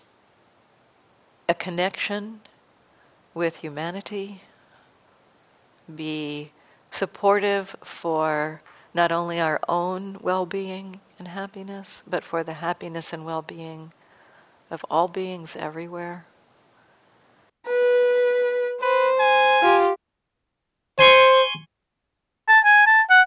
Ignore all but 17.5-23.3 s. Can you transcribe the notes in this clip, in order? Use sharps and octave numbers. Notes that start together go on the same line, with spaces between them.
B4
B4 C5
G#5
F4 G4
C5 G#5 C6 C#6
A5
G#5
A5
F#5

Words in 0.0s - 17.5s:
a connection with humanity, be supportive for not only our own well being and happiness, but for the happiness and well being of all beings everywhere.